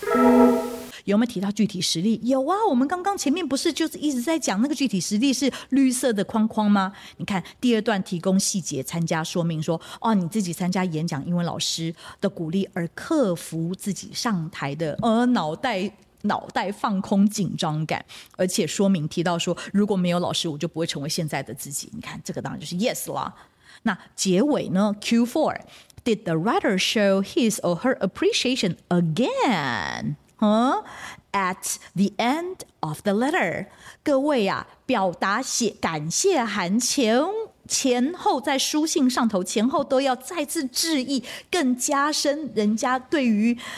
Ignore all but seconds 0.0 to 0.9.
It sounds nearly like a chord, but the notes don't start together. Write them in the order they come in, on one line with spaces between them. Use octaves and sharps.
G#4 A#4 E5 B3